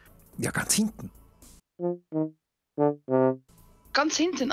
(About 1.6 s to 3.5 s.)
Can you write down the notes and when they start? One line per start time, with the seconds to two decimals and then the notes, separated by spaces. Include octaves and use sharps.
1.80 F3
2.13 D#3
2.78 D3
3.09 C3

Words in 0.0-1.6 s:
Ja, ganz hinten.